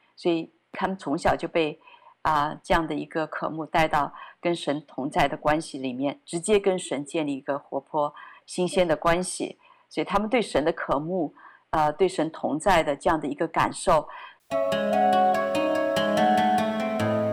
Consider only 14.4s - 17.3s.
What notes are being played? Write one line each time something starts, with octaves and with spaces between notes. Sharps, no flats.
C#4 E5
G#3
C#4 F#5
F#4
C#5 E5
D#4
C#5
G#3
A3 F#5
A3
A3 E5
C4
A2 D#5